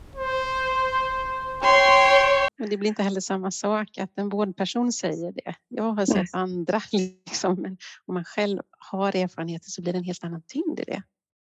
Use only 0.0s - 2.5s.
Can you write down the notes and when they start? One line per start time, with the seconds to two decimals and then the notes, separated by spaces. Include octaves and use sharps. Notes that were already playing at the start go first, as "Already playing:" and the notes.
0.16 C5
1.63 C#5 G5 C6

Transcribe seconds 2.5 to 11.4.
Men det blir inte heller samma sak att en vårdperson säger det. Jag har sett Nej. andra, liksom, men om man själv har erfarenheter så blir det en helt annan tyngd i det.